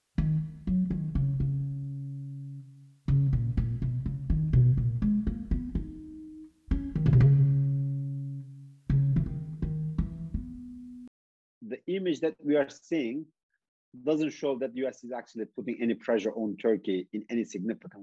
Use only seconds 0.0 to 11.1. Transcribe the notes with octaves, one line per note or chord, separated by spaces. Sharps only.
D#3
F#3
D#3
C#3
C#3
C#3
A#2
A#2
B2
C#3
D#3
B2
A#2
G#3
A#3
B3
D#4
C#4
D#3
A#2
B2
C#3
C#3
E3
D#3
D#3
E3
B3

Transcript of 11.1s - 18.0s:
the image that we are seeing doesn't show that the US is actually putting any pressure on Turkey in any significant